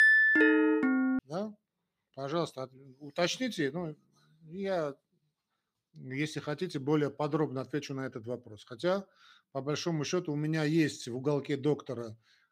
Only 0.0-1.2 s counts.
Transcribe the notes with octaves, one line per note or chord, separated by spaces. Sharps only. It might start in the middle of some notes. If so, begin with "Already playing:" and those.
Already playing: A6
D#4
A4
C4